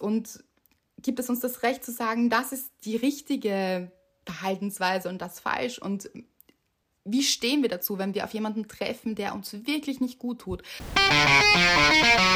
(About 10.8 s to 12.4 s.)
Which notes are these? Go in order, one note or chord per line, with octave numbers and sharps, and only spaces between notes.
G4
D3
C#3
G#4
F3
D3
D#4
A#3
F#3